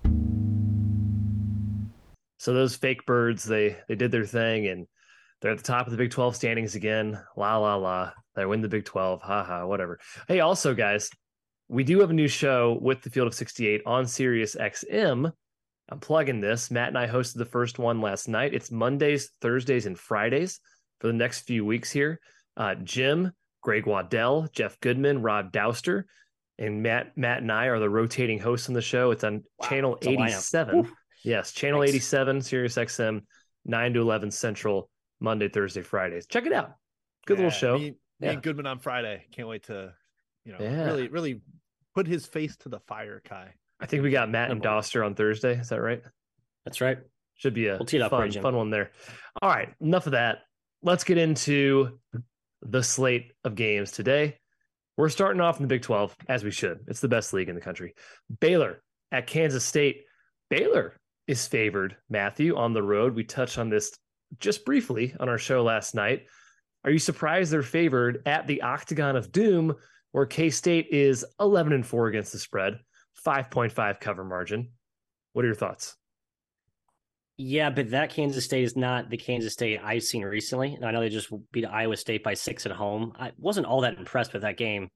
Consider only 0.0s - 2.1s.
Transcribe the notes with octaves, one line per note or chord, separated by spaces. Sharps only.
D#2 G#2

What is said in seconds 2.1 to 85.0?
So those fake birds, they they did their thing and they're at the top of the Big 12 standings again. La la la. They win the Big 12. Ha ha, whatever. Hey, also, guys, we do have a new show with the Field of 68 on Sirius XM. I'm plugging this. Matt and I hosted the first one last night. It's Mondays, Thursdays, and Fridays for the next few weeks here. Uh, Jim, Greg Waddell, Jeff Goodman, Rob Dauster, and Matt Matt and I are the rotating hosts on the show. It's on wow, channel 87. Yes, channel Thanks. 87, Sirius XM, 9 to 11 Central Monday, Thursday, Fridays. Check it out. Good yeah, little show. Me, yeah. me Goodman on Friday. Can't wait to, you know, yeah. really, really put his face to the fire, Ky. I think we got Matt and Dauster on Thursday. Is that right? That's right. Should be a we'll fun, fun one there. All right. Enough of that. Let's get into the slate of games today. We're starting off in the Big 12, as we should. It's the best league in the country. Baylor at Kansas State. Baylor is favored, Matthew, on the road. We touched on this just briefly on our show last night. Are you surprised they're favored at the Octagon of Doom, where K State is 11 and 4 against the spread, 5.5 cover margin? What are your thoughts? Yeah, but that Kansas State is not the Kansas State I've seen recently. I know they just beat Iowa State by six at home. I wasn't all that impressed with that game.